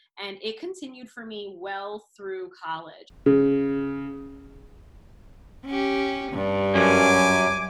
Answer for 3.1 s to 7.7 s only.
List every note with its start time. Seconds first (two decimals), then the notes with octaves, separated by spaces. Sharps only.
3.26 C#3
5.66 C#4 G4
6.32 G2
6.75 F#2 C#4 G#5 D6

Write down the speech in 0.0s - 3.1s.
And it continued for me well through college.